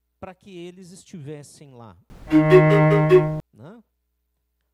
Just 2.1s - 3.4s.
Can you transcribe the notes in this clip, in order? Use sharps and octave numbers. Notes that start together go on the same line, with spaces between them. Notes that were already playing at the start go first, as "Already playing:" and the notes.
D#3 D#4
F#4
G#4
G#4
F#4